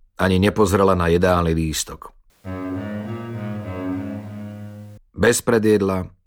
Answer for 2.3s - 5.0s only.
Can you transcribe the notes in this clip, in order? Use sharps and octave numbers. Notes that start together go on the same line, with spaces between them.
F#2
G#2
A#2
G#2
F#2
G#2
G#2